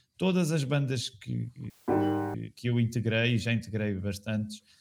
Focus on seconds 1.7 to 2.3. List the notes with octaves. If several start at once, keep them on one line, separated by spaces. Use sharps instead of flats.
G#2 D#3 G3